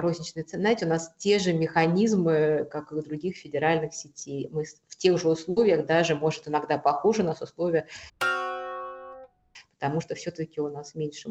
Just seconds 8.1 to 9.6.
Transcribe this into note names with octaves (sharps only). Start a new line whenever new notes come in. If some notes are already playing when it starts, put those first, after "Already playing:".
C4 F#4 F6